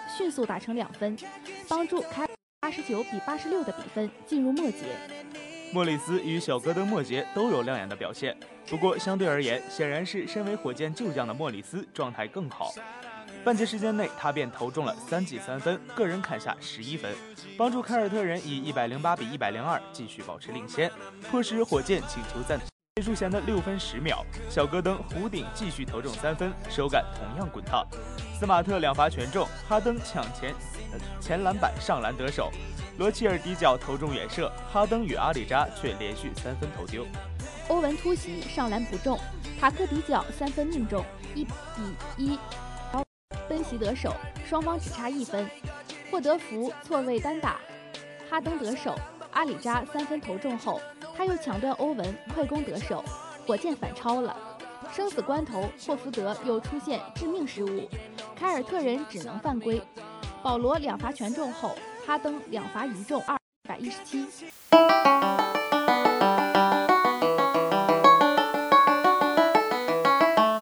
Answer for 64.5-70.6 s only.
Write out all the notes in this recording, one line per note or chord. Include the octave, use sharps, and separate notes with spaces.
E4
G4
C#4
G3
A4
D5
D4
B3
A4
G3
D4
G3
D4
F#4
B3
E3
C#4
E3
G3
E3
C#5
D4
A4
D4
C#5
D4
F#4
D4
E4
A4
B3
E3
C#4
E4
A3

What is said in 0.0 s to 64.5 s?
迅速打成两分，帮助开八十九比八十六的比分进入末节。莫里斯与小戈登末节都有亮眼的表现，不过相对而言，显然是身为火箭旧将的莫里斯状态更好。半节时间内，他便投中了三记三分，个人砍下十一分，帮助凯尔特人以一百零八比一百零二继续保持领先，迫使火箭请求暂停。结束前的六分十秒，小戈登弧顶继续投中三分，手感同样滚烫。斯马特两罚全中，哈登抢前前篮板上篮得手。罗齐尔底角投中远射，哈登与阿里扎却连续三分投丢。欧文突袭上篮不中，塔克底角三分命中，一比一，奔袭得手，双方只差一分。霍德福错位单打，哈登得手，阿里扎三分投中后，他又抢断欧文快攻得手，火箭反超了。生死关头，霍福德又出现致命失误，凯尔特人只能犯规。保罗两罚全中后。哈登两罚一中，二百一十七，